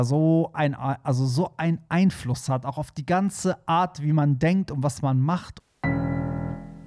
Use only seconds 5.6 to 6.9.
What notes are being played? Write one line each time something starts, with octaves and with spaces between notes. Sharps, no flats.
E1 C#3 B6